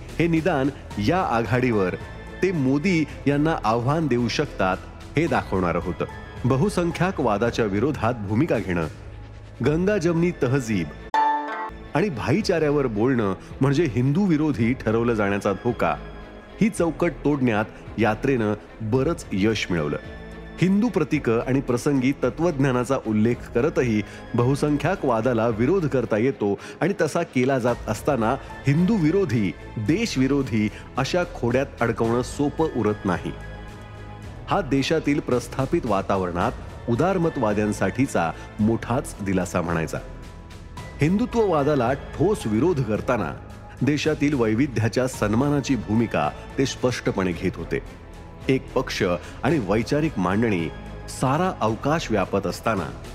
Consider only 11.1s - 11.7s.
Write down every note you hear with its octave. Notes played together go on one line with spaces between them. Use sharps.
D3 A5
F3 A3